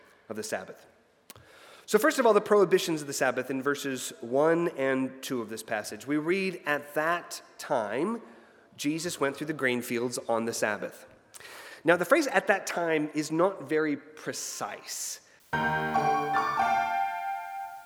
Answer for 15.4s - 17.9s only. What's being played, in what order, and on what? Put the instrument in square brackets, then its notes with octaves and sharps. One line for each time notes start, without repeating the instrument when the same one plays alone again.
[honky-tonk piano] D#2 A#5 G6
D3 G5 C#6
C#6 D6 F6 A6
F5 G5 A5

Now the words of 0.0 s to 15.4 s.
of the Sabbath. So, first of all, the prohibitions of the Sabbath in verses 1 and 2 of this passage. We read, At that time, Jesus went through the grain fields on the Sabbath. Now, the phrase at that time is not very precise.